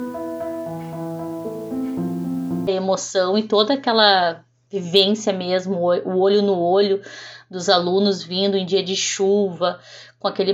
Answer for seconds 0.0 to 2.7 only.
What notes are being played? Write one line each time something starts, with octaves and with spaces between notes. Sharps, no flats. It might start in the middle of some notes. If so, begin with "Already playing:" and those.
Already playing: B3
E4
E4
E3
E3
E4
A3
C4
F3
C4
F3